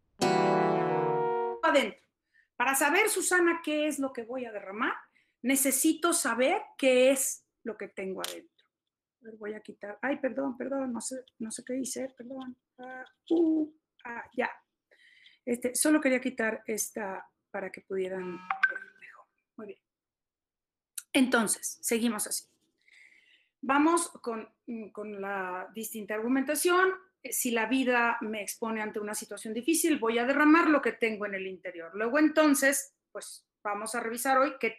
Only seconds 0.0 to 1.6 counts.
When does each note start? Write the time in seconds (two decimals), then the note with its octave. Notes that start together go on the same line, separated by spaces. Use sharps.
0.22 D3 E3 G3 A#3 F#4 B4
0.90 A#4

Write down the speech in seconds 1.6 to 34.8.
adentro? Para saber, Susana, qué es lo que voy a derramar, necesito saber qué es lo que tengo adentro. Voy a quitar, ay, perdón, perdón, no sé, no sé qué hice, perdón. Ah, uh, ah, ya. Este, solo quería quitar esta para que pudieran ver mejor. Muy bien. Entonces, seguimos así. Vamos con, con, la distinta argumentación. Si la vida me expone ante una situación difícil, voy a derramar lo que tengo en el interior. Luego entonces, pues vamos a revisar hoy qué